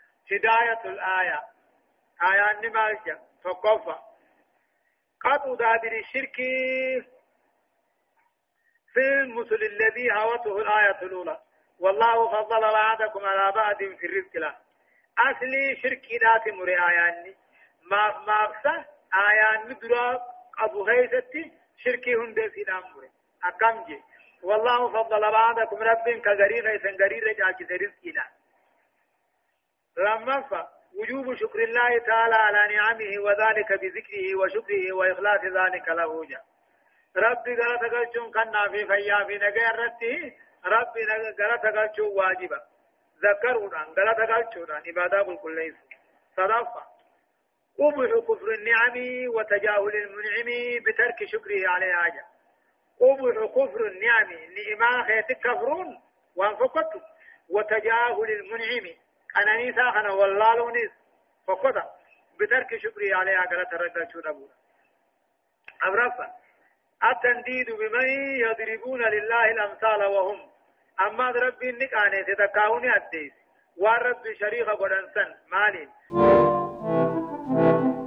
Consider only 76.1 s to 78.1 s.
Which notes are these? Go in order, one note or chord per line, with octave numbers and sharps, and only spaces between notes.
E2 D3 G3 A#3 F4
C3 E3 A3
E4
D4
C3 E3 A3 C4
D4
C4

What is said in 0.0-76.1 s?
هداية الآية. آية نمالجة فقفة قطو دادر الشرك في المثل الذي هوته الآية الأولى. والله فضل بعضكم على بعض في الرزق له. أصلي شركي ذات مري آياني ما ما آيان مدرا أبو هيستي شركي هند في الأمر أكم جي. والله فضل بعضكم رب كغرير يسن غرير جاكي رزقي لا لما فا وجوب شكر الله تعالى على نعمه وذلك بذكره وشكره وإخلاص ذلك له جا. ربي غلط قلتون كنا في فيا في نغير رته ربي غلط قلتون واجبا ذكرنا غلط قلتون عبادة كل ليس صدفة قبح كفر النعم وتجاهل المنعم بترك شكره عليه حاجة قبح كفر النعم نعما خيت كفرون وانفقت وتجاهل المنعم أنا نيسا خنا والله لونيس فقط بترك شكره عليه حاجة ترد شو نبوه أبرفا التنديد بمن يضربون لله الأمثال وهم. أما ربي النقانة تتكاوني الديس والرب شريخ قدنسن مالين